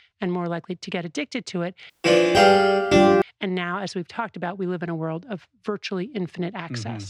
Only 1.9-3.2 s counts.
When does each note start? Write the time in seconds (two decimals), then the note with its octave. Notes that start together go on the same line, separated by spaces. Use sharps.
2.04 E3 F3 D4
2.35 G3 G4 G#4 F5 G5
2.92 G3 D4 F4 G4